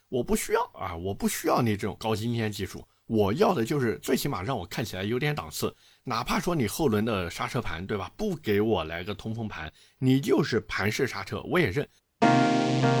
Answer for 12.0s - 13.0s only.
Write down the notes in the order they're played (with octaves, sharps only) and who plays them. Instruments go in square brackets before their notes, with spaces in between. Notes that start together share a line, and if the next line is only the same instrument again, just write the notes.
[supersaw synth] C3 [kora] D#3 A#3 F4
[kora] D#3 A#3